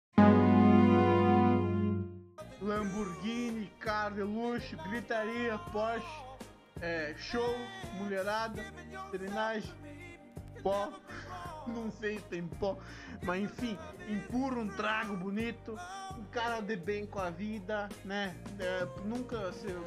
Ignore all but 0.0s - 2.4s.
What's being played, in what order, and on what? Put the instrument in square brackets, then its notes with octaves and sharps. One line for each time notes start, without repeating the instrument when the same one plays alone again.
[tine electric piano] G2 F#3 [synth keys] G#3 [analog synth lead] B3 [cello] F4